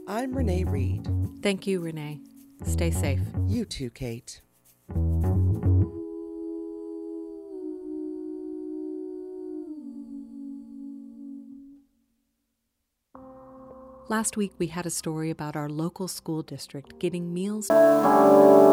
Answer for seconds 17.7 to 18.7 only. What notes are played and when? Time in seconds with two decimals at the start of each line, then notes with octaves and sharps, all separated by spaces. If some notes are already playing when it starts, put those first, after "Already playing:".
Already playing: D3 A3 E4
18.03 D3 G3 C#4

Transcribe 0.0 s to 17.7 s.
I'm Renee Reed. Thank you, Renee. Stay safe. You too, Kate. Last week, we had a story about our local school district getting meals